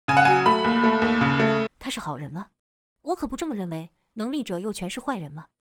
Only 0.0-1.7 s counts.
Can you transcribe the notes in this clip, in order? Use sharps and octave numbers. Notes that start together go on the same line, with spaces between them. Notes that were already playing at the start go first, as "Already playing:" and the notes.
C#3 G#5
F#5
F#3 G#5
A3 B5
D#2
A3
D#2
C#3
A3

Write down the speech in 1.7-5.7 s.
他是好人吗？我可不这么认为。能力者又全是坏人吗？